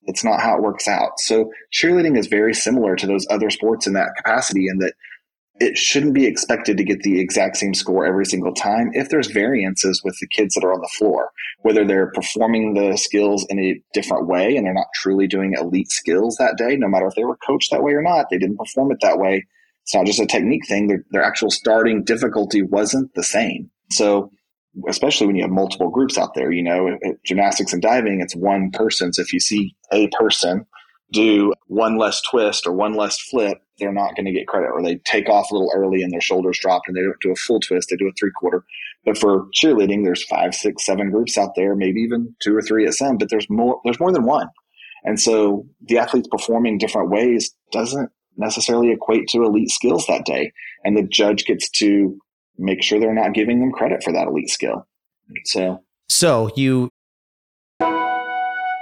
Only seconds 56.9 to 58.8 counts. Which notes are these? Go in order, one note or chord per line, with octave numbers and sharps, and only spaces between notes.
E4 B4 F#5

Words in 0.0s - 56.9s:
It's not how it works out. So cheerleading is very similar to those other sports in that capacity, in that it shouldn't be expected to get the exact same score every single time if there's variances with the kids that are on the floor, whether they're performing the skills in a different way and they're not truly doing elite skills that day, no matter if they were coached that way or not, they didn't perform it that way. It's not just a technique thing, their, their actual starting difficulty wasn't the same. So, especially when you have multiple groups out there, you know, gymnastics and diving, it's one person. So if you see a person do one less twist or one less flip, they're not going to get credit. Or they take off a little early and their shoulders drop and they don't do a full twist, they do a three quarter. But for cheerleading, there's five, six, seven groups out there, maybe even two or three at some, but there's more there's more than one. And so the athletes performing different ways doesn't necessarily equate to elite skills that day. And the judge gets to make sure they're not giving them credit for that elite skill. So so you